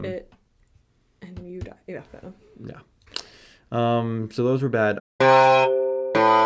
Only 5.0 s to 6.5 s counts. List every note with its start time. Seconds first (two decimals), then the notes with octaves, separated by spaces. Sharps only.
5.20 C3
6.15 A2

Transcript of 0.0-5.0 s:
it, and you die. Yeah, venom. Yeah. Um, so those were bad.